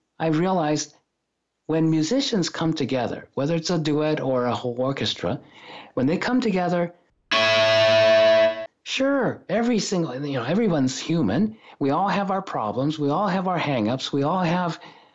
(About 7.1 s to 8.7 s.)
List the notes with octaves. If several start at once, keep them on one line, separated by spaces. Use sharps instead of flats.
E4 C#5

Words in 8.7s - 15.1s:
sure, every single, you know, everyone's human. We all have our problems. We all have our hangups. We all have,